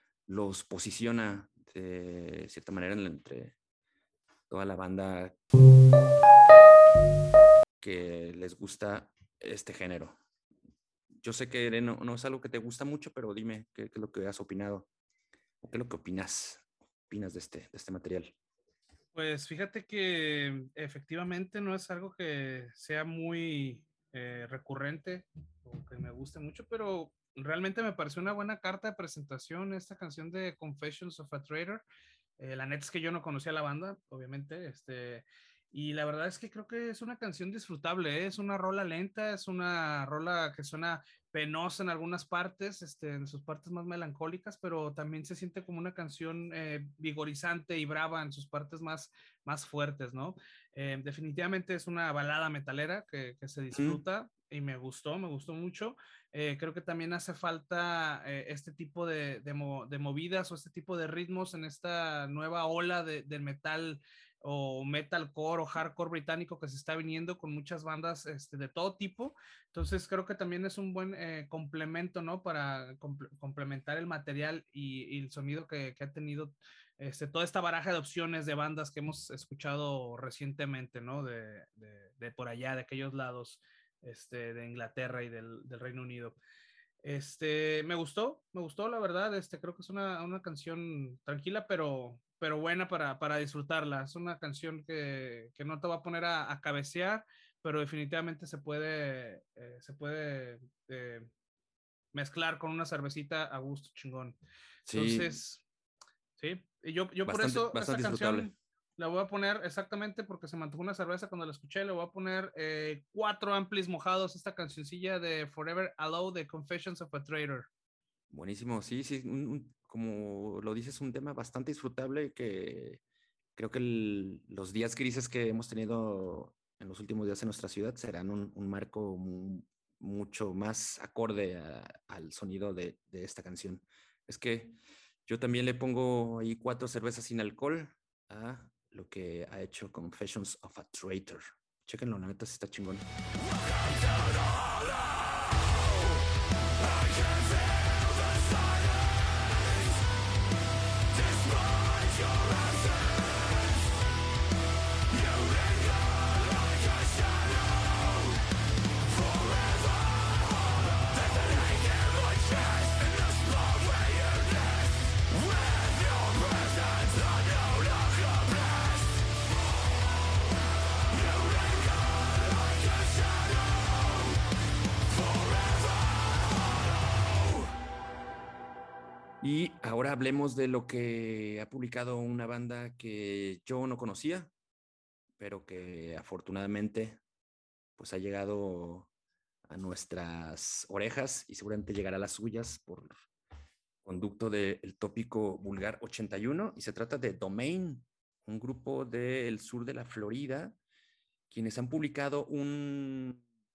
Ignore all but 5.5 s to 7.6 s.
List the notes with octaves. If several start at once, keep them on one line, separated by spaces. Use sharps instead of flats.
C3
D5
G#5
D#5
G1
D#5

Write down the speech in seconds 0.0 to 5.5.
los posiciona de cierta manera entre toda la banda